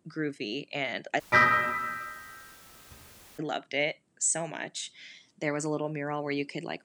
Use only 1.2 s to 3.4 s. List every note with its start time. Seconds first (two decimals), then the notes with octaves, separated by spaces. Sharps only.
1.32 D#6 E6 G6 A#6 B6 D7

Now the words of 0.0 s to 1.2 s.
groovy and I